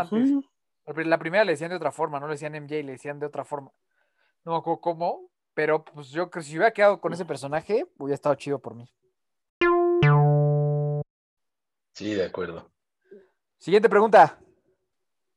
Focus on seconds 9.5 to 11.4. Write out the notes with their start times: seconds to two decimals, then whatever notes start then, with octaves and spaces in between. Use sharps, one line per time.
9.61 F4
10.03 D3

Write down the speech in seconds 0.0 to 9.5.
Antes. La pri- La primera le decían de otra forma, no le decían MJ, le decían de otra forma. No me acuerdo cómo, pero pues yo creo que si hubiera quedado con ese personaje, hubiera estado chido por mí.